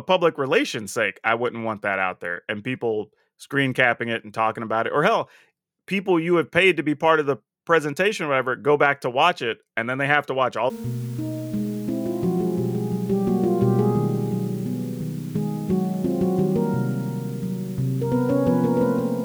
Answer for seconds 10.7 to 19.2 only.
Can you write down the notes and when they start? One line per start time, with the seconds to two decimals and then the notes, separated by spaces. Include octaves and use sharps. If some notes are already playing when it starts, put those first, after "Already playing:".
Already playing: A3 A#3 A#4
10.84 B2
11.19 D#4
11.54 G#3
11.88 C4 E4
12.06 F4
12.22 F3 F#3 F#4
12.40 G#3 G#4
12.57 B2 G3 G4
12.75 G#3 G#4
12.92 F#3
13.09 G3 G4
13.27 F#3 A#3 F#4
13.44 F4
13.61 B2 G3 G4
13.79 G#3 G#4
13.96 D#3
14.31 F#3
14.66 B3
15.00 D#3
15.35 D#3 G#3 G#4
15.69 F#3 G#3 F#4
16.04 C4 F4
16.21 F#3 F#4
16.38 D#3 G3 G4
16.56 A#3 A#4
16.74 C3
17.08 D#3
17.43 F#3
17.78 C3
18.02 A#4
18.12 B3 C4 B4
18.29 C#4 C#5
18.47 F3 B3 B4
18.64 A#3 A#4
18.77 B4
18.81 A3 C4 C5
18.98 A#3 A#4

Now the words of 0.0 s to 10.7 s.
public relations sake, I wouldn't want that out there and people screen capping it and talking about it. Or hell, people you have paid to be part of the presentation or whatever go back to watch it and then they have to watch all